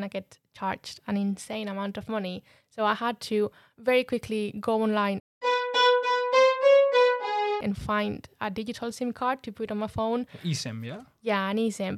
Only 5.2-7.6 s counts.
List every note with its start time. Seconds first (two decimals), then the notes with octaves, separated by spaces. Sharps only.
5.43 B4
5.73 B4
6.03 B4
6.33 C5
6.62 C#5
6.92 B4
7.22 G#4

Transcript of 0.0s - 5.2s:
to get charged an insane amount of money. So I had to very quickly go online